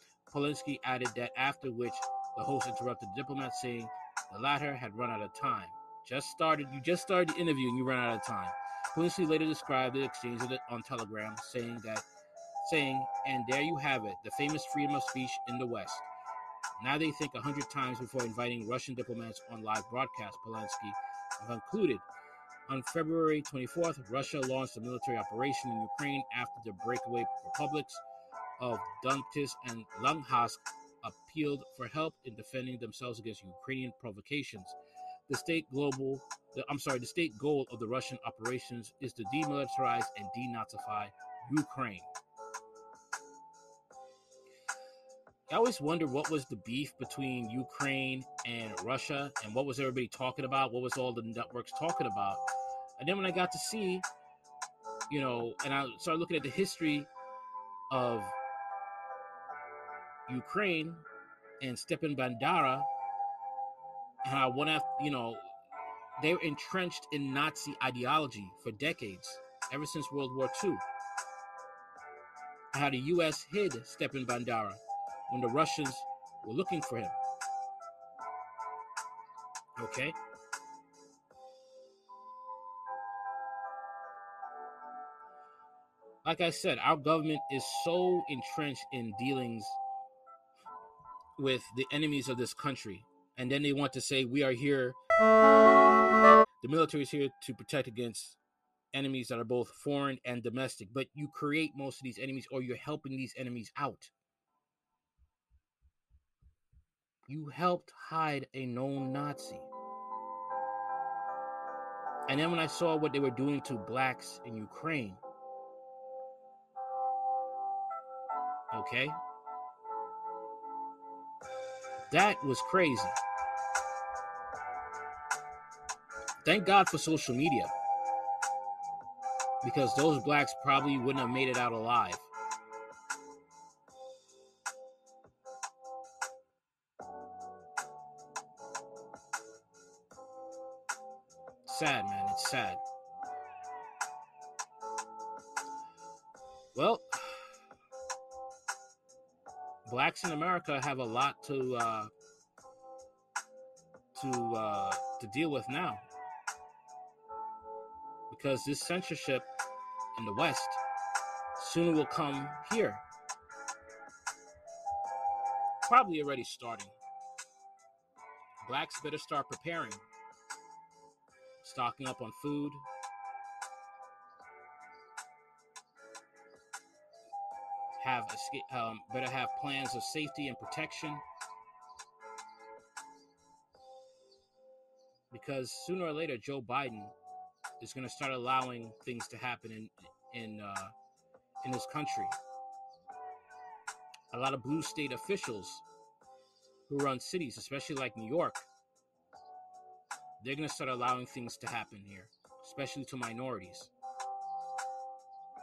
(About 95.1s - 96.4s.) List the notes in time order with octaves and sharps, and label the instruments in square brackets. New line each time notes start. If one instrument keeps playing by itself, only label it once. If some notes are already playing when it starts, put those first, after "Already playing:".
Already playing: [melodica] E5
A3
C#4
F#4
A3
A3
D5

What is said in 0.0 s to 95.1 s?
Polyansky added that after which the host interrupted the diplomat, saying the latter had run out of time. Just started, you just started the interview and you ran out of time. Polyansky later described the exchange on Telegram, saying that, saying, and there you have it, the famous freedom of speech in the West. Now they think a hundred times before inviting Russian diplomats on live broadcast, Polyansky concluded. On February 24th, Russia launched a military operation in Ukraine after the breakaway republics of Donetsk and Luhansk appealed for help in defending themselves against Ukrainian provocations. The state global, the, I'm sorry, the state goal of the Russian operations is to demilitarize and denazify Ukraine. I always wonder what was the beef between Ukraine and Russia and what was everybody talking about? What was all the networks talking about? And then when I got to see, you know, and I started looking at the history of Ukraine and Stepan Bandera, and how one after, you know, they were entrenched in Nazi ideology for decades, ever since World War II. How the U.S. hid Stepan Bandera when the Russians were looking for him. Okay? Like I said, our government is so entrenched in dealings with the enemies of this country. And then they want to say, we are here,